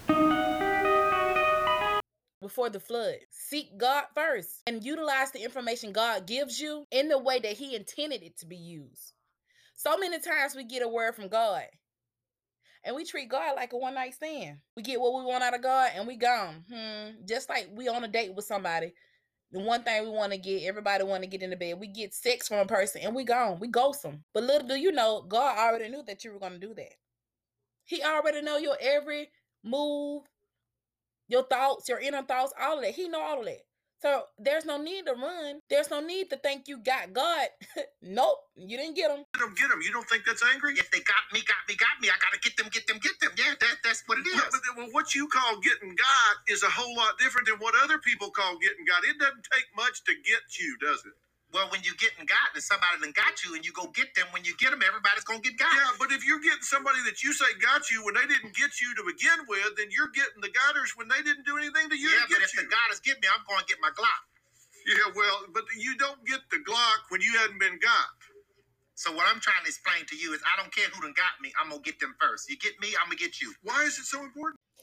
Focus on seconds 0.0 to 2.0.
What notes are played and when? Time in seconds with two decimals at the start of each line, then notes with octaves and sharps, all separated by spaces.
0.09 D#4
0.31 F#5
0.61 G4
0.85 D#5
1.12 F#4
1.36 D#5
1.67 B5
1.81 G#4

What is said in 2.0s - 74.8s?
before the flood. Seek God first and utilize the information God gives you in the way that He intended it to be used. So many times we get a word from God and we treat God like a one night stand. We get what we want out of God and we gone. Hmm. Just like we on a date with somebody. The one thing we want to get, everybody want to get in the bed. We get sex from a person and we gone. We ghost them. But little do you know, God already knew that you were going to do that. He already know your every move, your thoughts, your inner thoughts, all of that. He know all of that. So there's no need to run. There's no need to think you got God. nope, you didn't get him. Get them, get them. You don't think that's angry? If they got me, got me, got me, I gotta get them, get them, get them. Yeah, that, that's what it is. But, but, well, what you call getting God is a whole lot different than what other people call getting God. It doesn't take much to get you, does it? Well, when you getting got and somebody done got you and you go get them, when you get them, everybody's gonna get got. Yeah, but if you're getting somebody that you say got you when they didn't get you to begin with, then you're getting the godders when they didn't do anything to you yeah, to get but if you. the goddess get me, I'm gonna get my Glock. yeah, well, but you don't get the Glock when you hadn't been got. So what I'm trying to explain to you is I don't care who done got me, I'm gonna get them first. You get me, I'm gonna get you. Why is it so important?